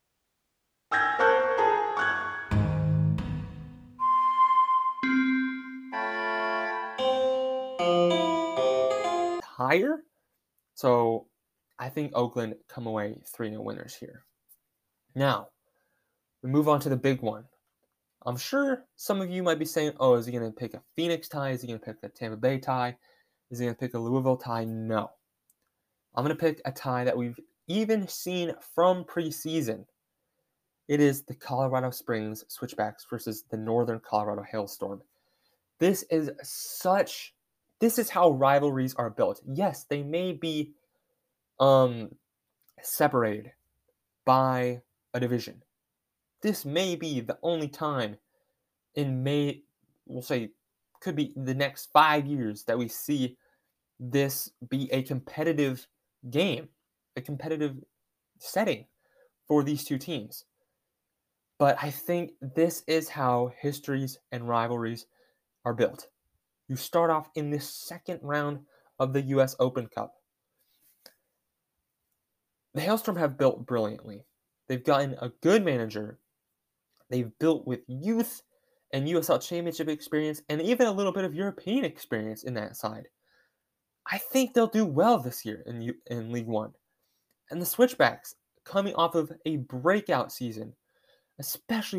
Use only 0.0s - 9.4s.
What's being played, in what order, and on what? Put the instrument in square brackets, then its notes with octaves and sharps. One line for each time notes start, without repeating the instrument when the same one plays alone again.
[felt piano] G#5 E6 G6 G#6 A#6
A#4 C5 A5 C#6 F#6 G6
G#4 A5 A#5
C#6 F#6 G#6
[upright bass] G#2 D#3
B3
[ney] C6
[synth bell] C4
[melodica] A3 F4 C#5 [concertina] G5 A5 B5
[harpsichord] C4
F3
E4
C3
G#4
F4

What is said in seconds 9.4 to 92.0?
higher. So I think Oakland come away 3 0 winners here. Now, we move on to the big one. I'm sure some of you might be saying, oh, is he going to pick a Phoenix tie? Is he going to pick a Tampa Bay tie? Is he going to pick a Louisville tie? No. I'm going to pick a tie that we've even seen from preseason. It is the Colorado Springs Switchbacks versus the Northern Colorado Hailstorm. This is such this is how rivalries are built. Yes, they may be um separated by a division. This may be the only time in May we'll say could be the next 5 years that we see this be a competitive game, a competitive setting for these two teams. But I think this is how histories and rivalries are built. You start off in the second round of the US Open Cup. The Hailstorm have built brilliantly. They've gotten a good manager. They've built with youth and USL Championship experience and even a little bit of European experience in that side. I think they'll do well this year in, in League One. And the Switchbacks, coming off of a breakout season, especially